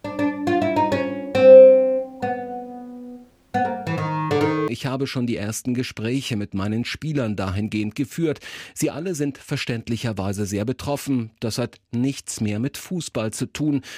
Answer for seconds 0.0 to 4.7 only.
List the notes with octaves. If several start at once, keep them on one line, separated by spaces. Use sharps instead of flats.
D4
D4
F4
E4
D#4
C#4
C4
B3
B3
A#3
E3
D#3
D3
D#3